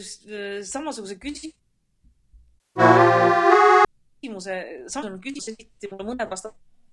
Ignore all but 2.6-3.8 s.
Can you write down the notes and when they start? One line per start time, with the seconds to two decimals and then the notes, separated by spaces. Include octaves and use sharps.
2.78 A#2 F3 E4 F#4
2.96 F4 G4
3.49 F#4 G#4